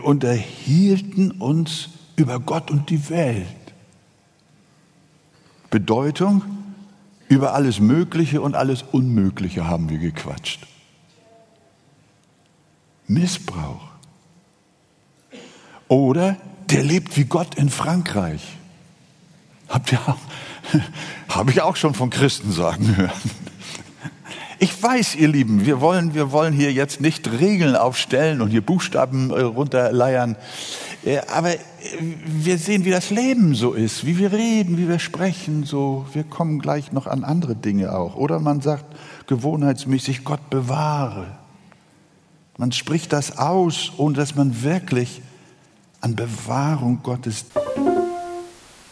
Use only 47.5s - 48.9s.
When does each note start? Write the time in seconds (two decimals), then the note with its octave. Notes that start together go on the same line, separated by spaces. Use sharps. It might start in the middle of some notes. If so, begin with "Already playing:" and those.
47.56 D5
47.66 C5
47.76 C#4
47.86 F4
47.96 F4